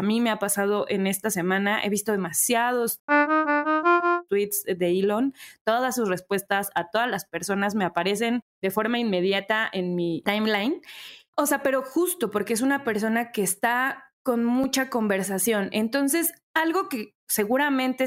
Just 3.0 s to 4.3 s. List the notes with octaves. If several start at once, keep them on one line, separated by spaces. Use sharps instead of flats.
D4
D#4
D4
D#4
F4
F4